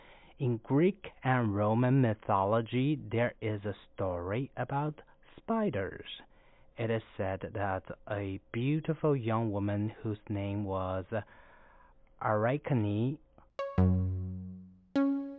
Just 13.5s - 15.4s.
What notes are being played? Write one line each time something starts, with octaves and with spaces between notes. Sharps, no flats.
C#5
F#2
C#4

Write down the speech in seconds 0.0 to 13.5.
In Greek and Roman mythology, there is a story about spiders. It is said that a beautiful young woman whose name was Arachne,